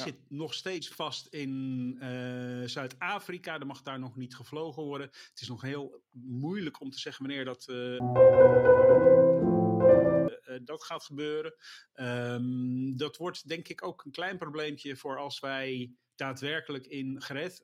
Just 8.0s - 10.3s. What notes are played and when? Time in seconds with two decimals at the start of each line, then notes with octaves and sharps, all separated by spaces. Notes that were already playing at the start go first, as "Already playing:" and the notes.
Already playing: B2
8.16 C5
8.33 C5
8.40 B2 B4
8.52 B4
8.65 B4
8.78 C5
8.89 C3 E3 B4
9.01 C5
9.38 A2 F3
9.80 C5
9.88 C3 E3 D5
10.05 D5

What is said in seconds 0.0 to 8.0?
zit nog steeds vast in Zuid-Afrika. Er mag daar nog niet gevlogen worden. Het is nog heel moeilijk om te zeggen wanneer dat,